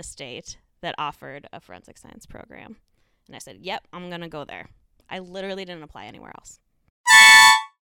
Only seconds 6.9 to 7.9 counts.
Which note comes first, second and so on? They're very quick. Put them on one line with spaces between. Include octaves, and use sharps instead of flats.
B5 A5 C#6